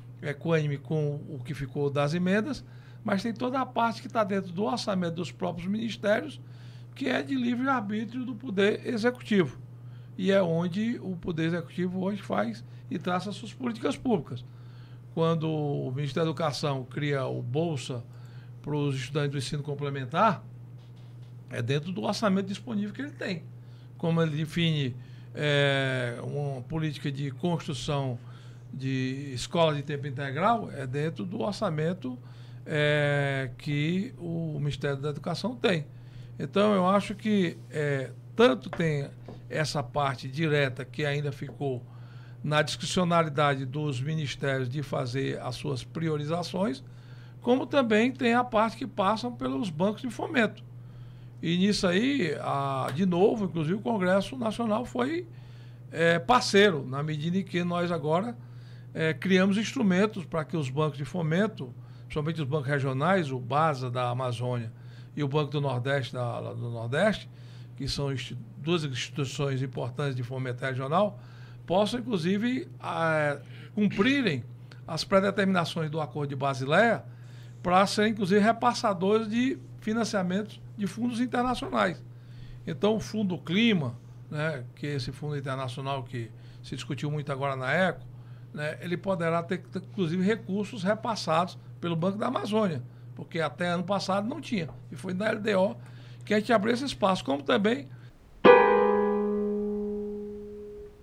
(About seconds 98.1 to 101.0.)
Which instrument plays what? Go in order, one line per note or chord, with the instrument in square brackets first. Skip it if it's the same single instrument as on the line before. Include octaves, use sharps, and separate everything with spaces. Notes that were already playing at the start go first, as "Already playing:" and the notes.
[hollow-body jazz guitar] G#3 G4 A#4 B4